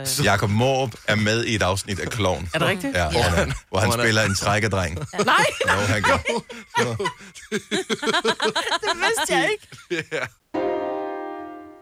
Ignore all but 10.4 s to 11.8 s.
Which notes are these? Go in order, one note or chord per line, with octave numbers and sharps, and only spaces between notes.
D#4 F4 G4 C5